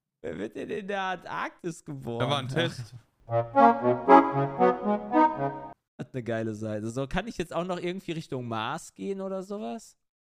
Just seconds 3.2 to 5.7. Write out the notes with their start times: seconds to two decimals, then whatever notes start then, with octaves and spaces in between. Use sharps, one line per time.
3.30 A#2
3.56 A#3 C#4
3.81 B2
4.08 F#3 C#4 E4 G#4
4.34 C#3
4.59 F#3 B3
4.85 G#3
5.12 B3 D#4
5.37 C#3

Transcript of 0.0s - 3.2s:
wer wird denn in der Antarktis geboren? Da war ein Test.